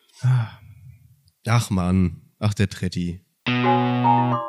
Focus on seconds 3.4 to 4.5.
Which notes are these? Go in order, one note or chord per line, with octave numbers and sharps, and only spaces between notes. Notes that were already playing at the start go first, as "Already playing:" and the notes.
B2
F#4 C#5 G#5
G#5 A#5
E4
D5 C6 D6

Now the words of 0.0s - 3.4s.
Ach man, ach der Tretti.